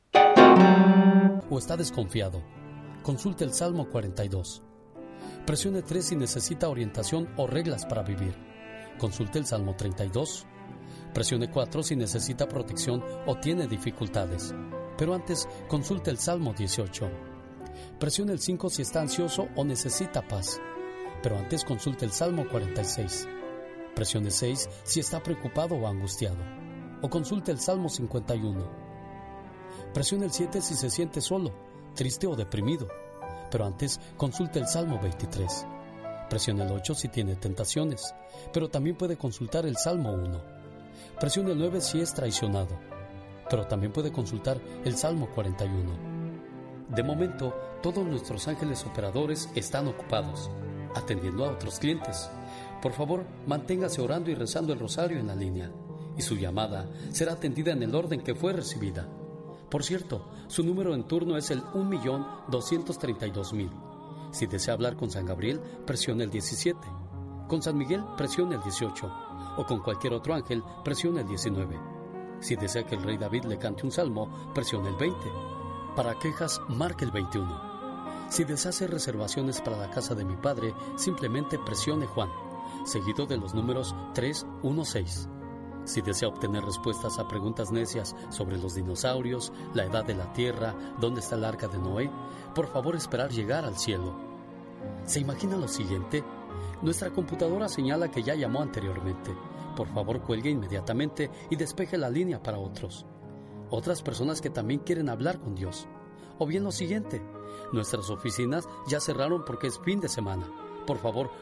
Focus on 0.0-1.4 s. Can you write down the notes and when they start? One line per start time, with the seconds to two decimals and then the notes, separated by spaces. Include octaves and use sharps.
0.15 G#4 D5 F#5 G5
0.36 A3 C4 F4 F#4 A#4 D#5
0.56 F#3 G3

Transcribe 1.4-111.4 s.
o está desconfiado. Consulte el Salmo 42. Presione 3 si necesita orientación o reglas para vivir. Consulte el Salmo 32. Presione 4 si necesita protección o tiene dificultades. Pero antes, consulte el Salmo 18. Presione el 5 si está ansioso o necesita paz. Pero antes consulte el Salmo 46. Presione 6 si está preocupado o angustiado. O consulte el Salmo 51. Presione el 7 si se siente solo, triste o deprimido. Pero antes consulte el Salmo 23. Presione el 8 si tiene tentaciones, pero también puede consultar el Salmo 1. Presione el 9 si es traicionado, pero también puede consultar el Salmo 41. De momento, todos nuestros ángeles operadores están ocupados, atendiendo a otros clientes. Por favor, manténgase orando y rezando el rosario en la línea, y su llamada será atendida en el orden que fue recibida. Por cierto, su número en turno es el 1.232.000. Si desea hablar con San Gabriel, presione el 17. Con San Miguel, presione el 18. O con cualquier otro ángel, presione el 19. Si desea que el rey David le cante un salmo, presione el 20. Para quejas, marque el 21. Si desea hacer reservaciones para la casa de mi padre, simplemente presione Juan, seguido de los números 316. Si desea obtener respuestas a preguntas necias sobre los dinosaurios, la edad de la Tierra, dónde está el arca de Noé, por favor esperar llegar al cielo. ¿Se imagina lo siguiente? Nuestra computadora señala que ya llamó anteriormente. Por favor cuelgue inmediatamente y despeje la línea para otros. Otras personas que también quieren hablar con Dios. O bien lo siguiente, nuestras oficinas ya cerraron porque es fin de semana. Por favor,